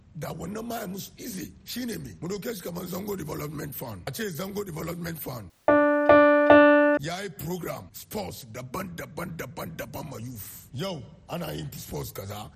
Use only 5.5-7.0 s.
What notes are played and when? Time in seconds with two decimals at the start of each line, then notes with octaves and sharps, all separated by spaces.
5.68 D4
6.09 D4
6.50 D4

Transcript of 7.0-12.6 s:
Ya yi program. Sports. Daban-daban daban-daban ma youth. Yau ana yin sports kaza.